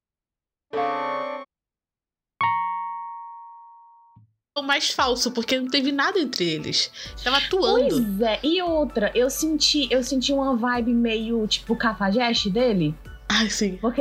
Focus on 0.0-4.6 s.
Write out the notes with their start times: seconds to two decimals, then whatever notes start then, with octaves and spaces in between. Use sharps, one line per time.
0.73 C#3 C4 D4 A4 D5 F5 C#6
2.41 A#5 C#6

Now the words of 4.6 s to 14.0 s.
o mais falso, porque não teve nada entre eles. Tava atuando. Pois é. E outra, eu senti, eu senti uma vibe meio tipo cafajeste dele. Ai, sim. Porque